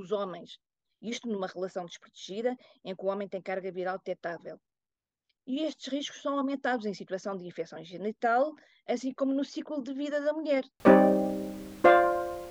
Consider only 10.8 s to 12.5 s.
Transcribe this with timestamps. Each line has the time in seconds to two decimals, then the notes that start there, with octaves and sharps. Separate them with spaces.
10.85 G3 C4 D#4 G4 C#5 D5
11.84 F4 C5 D5 F5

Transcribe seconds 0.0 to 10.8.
os homens, isto numa relação desprotegida em que o homem tem carga viral detectável. E estes riscos são aumentados em situação de infecção genital, assim como no ciclo de vida da mulher,